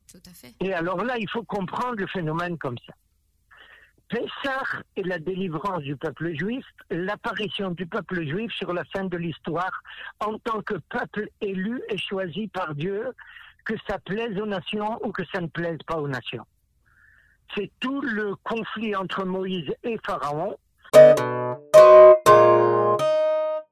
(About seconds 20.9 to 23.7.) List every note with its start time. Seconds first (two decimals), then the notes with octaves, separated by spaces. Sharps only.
20.94 D3 B3 D#5
21.17 B2
21.74 F#4 B4 C5 D#5
22.26 A#2 G#3 F4
22.99 D#4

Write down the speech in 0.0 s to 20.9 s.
Tout à fait. Et alors là, il faut comprendre le phénomène comme ça. Pessah est la délivrance du peuple juif, l'apparition du peuple juif sur la scène de l'histoire en tant que peuple élu et choisi par Dieu, que ça plaise aux nations ou que ça ne plaise pas aux nations. C'est tout le conflit entre Moïse et Pharaon.